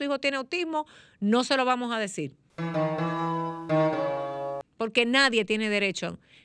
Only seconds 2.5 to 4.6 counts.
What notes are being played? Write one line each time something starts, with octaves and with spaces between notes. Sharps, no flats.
E3
D#3
E3
D#3
C#3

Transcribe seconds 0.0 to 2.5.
hijo tiene autismo, no se lo vamos a decir,